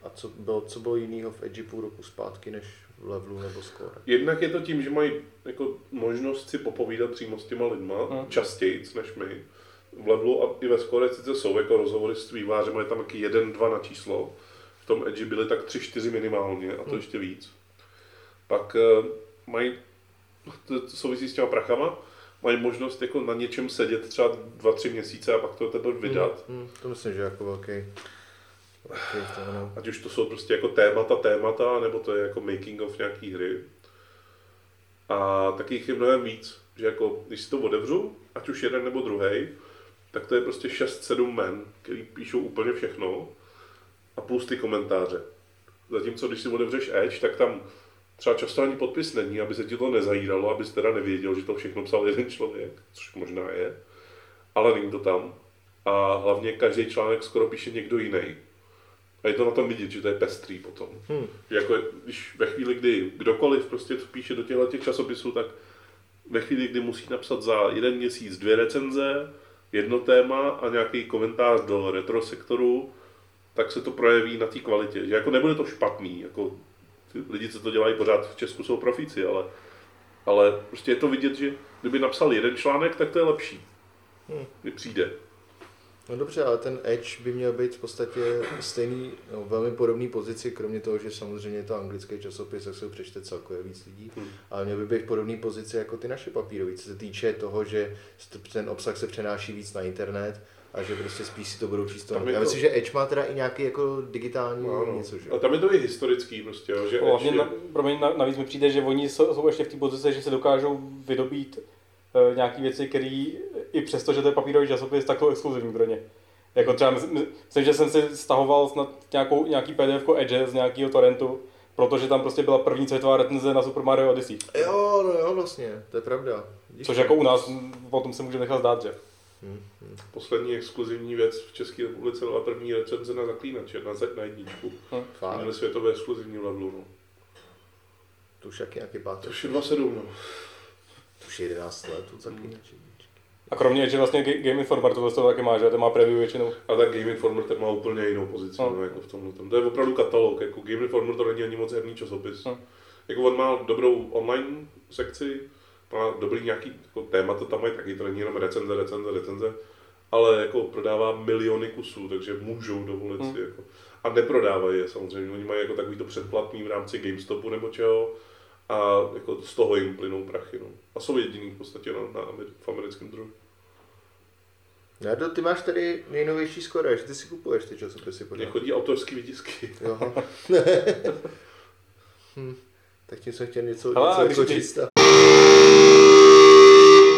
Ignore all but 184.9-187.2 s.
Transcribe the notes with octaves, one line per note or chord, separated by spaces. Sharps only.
G4 A#4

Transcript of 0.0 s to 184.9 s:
A co bylo, co bylo jiného v Edge půl roku zpátky než v levelu nebo score? Jednak je to tím, že mají jako možnost si popovídat přímo s těma lidma, hmm. častěji než my. V levelu a i ve score sice jsou jako rozhovory s vývářem, je tam taky jeden, dva na číslo. V tom Edge byly tak tři, čtyři minimálně a to hmm. ještě víc. Pak uh, mají, to souvisí s těma prachama, mají možnost jako na něčem sedět třeba dva, tři měsíce a pak to teprve vydat. Hmm, hmm, to myslím, že jako velký Ať už to jsou prostě jako témata, témata, nebo to je jako making of nějaký hry. A taky jich je mnohem víc, že jako, když si to otevřu, ať už jeden nebo druhý, tak to je prostě 6-7 men, který píšou úplně všechno a plus ty komentáře. Zatímco když si otevřeš Edge, tak tam třeba často ani podpis není, aby se ti to nezajídalo, abys teda nevěděl, že to všechno psal jeden člověk, což možná je, ale není to tam. A hlavně každý článek skoro píše někdo jiný. A je to na tom vidět, že to je pestrý potom. Hmm. Jako, když ve chvíli, kdy kdokoliv prostě to píše do těchto těch časopisů, tak ve chvíli, kdy musí napsat za jeden měsíc dvě recenze, jedno téma a nějaký komentář do retro sektoru, tak se to projeví na té kvalitě. Že jako nebude to špatný, jako ty lidi, co to dělají pořád v Česku, jsou profíci, ale, ale prostě je to vidět, že kdyby napsal jeden článek, tak to je lepší. Hmm. Kdy přijde. No dobře, ale ten Edge by měl být v podstatě stejný, no, velmi podobný pozici, kromě toho, že samozřejmě je to anglický časopis, tak se ho přečte celkově víc lidí, hmm. ale měl by být v podobné pozici jako ty naše papírové, co se týče toho, že ten obsah se přenáší víc na internet a že prostě spíš si to budou číst Já to... myslím, že Edge má teda i nějaký jako digitální no, no. něco, že? A tam je to i historický prostě, jo, že Edge... na, promiň, navíc mi přijde, že oni jsou, jsou ještě v té pozici, že se dokážou vydobít uh, nějaké věci, které i přesto, že to je papírový časopis, tak to exkluzivní pro ně. Jako třeba, myslím, že jsem si stahoval snad nějakou, nějaký PDF Edge z nějakého torrentu, protože tam prostě byla první světová recenze na Super Mario Odyssey. Jo, no jo, vlastně, to je pravda. Díky. Což jako u nás potom se může nechat zdát, že? Hmm, hmm. Poslední exkluzivní věc v České republice byla první recenze na zaklínače, na, na jedničku. Hmm. Měli světové exkluzivní levelu, no. To už jaký, jaký pátý? To už je 27, no. To už je 11 let, zaklínače. Hmm. A kromě, že vlastně Game Informer to vlastně taky má, že to má preview většinou. A tak Game Informer ten má úplně jinou pozici, no. no jako v tomhle tom. To je opravdu katalog, jako Game Informer to není ani moc herní časopis. No. Jako on má dobrou online sekci, má dobrý nějaký jako témata tam mají taky, to není jenom recenze, recenze, recenze, ale jako prodává miliony kusů, takže můžou dovolit hmm. si jako. A neprodávají je samozřejmě, oni mají jako takový to předplatný v rámci GameStopu nebo čeho, a jako z toho jim plynou prachy. No. A jsou jediný v podstatě na, na, v americkém druhu. No, ty máš tady nejnovější skoro, že ty si kupuješ ty časopisy. Mně chodí autorský výtisky. hm. Tak tím jsem chtěl něco, Hele, něco když, jako čista.